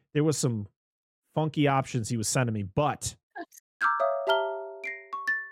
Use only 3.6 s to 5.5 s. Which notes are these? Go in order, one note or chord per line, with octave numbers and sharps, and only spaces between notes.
A#5 D6 E6 F6 G6 G#6
C#5 E5 F5 D#6
G4 E5 A5 A#5 F6 G7
A#6 C7 D7
C#6
A6